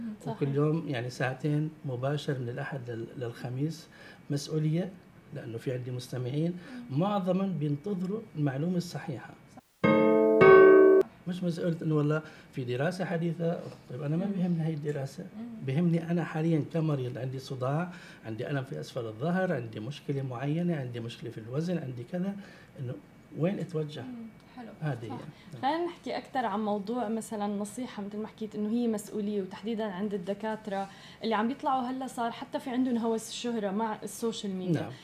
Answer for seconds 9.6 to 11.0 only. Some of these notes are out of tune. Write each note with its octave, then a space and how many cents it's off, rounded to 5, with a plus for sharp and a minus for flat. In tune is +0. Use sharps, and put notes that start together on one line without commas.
A3 +0 D#4 +0 C5 +45
D#4 +10 G4 -40 C#5 +0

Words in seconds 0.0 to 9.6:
صح. وكل يوم يعني ساعتين مباشر من الأحد للخميس مسؤولية لأنه في عندي مستمعين. معظما بينتظروا المعلومة الصحيحة.